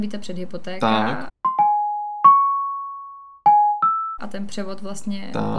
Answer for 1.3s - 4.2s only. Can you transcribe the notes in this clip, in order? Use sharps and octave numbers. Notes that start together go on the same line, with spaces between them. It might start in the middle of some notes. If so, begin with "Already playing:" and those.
C6
G#5
C#6
G#5
E6